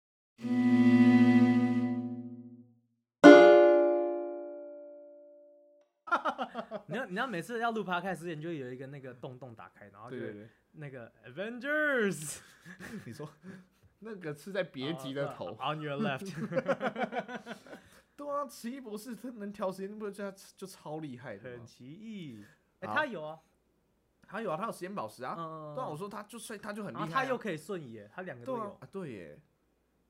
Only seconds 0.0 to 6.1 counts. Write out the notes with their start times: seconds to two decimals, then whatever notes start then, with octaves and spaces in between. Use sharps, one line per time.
0.43 A#2 B3
3.24 D4 F4 G#4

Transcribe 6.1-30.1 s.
你要你要每次要录 podcast 之前，就有一个那个洞洞打开，然后就对对对，那个 Avengers 你说那个是在别急的头。on your left，对啊，奇异博士他能调时间，不就他就超厉害的吗很？奇异。哎，好他有啊，他有啊，他有时间宝石啊。嗯，对啊，我说他就所以他就很厉害、然后他又可以瞬移耶，他两个都有，对啊啊，对耶，